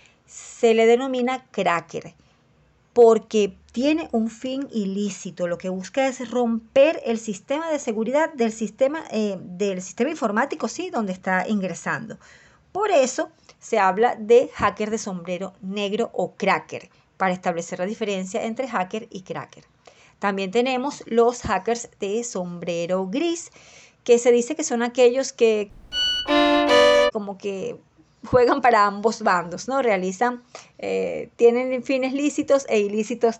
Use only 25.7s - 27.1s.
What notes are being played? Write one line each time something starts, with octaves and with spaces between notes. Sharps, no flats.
F#6
D4 F4
B3 D5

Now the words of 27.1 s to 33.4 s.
como que juegan para ambos bandos, ¿no? Realizan, eh, tienen fines lícitos e ilícitos